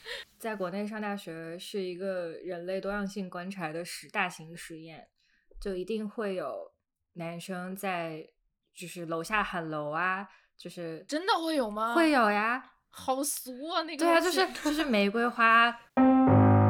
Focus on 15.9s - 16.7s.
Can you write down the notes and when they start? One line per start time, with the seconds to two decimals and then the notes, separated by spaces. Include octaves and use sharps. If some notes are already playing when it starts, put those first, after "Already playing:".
15.97 C4
16.27 G#1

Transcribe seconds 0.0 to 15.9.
在国内上大学是一个人类多样性观察的实大型实验，就一定会有男生在就是楼下喊楼啊，就是真的会有吗？会有呀。好俗啊！那个对啊，就是 就是玫瑰花，